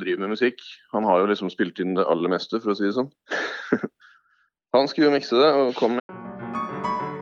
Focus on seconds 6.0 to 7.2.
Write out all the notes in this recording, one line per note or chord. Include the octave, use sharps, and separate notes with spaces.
A#2 F#3
C2
A#2 F#3
A1 C#6 D#6
G2 D3 F#3
A1 B5 C#6
D3 F#3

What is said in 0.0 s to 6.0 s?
driver med musikk. Han har jo liksom spilt inn det aller meste, for å si det sånn. Han skulle jo mikse det, og kom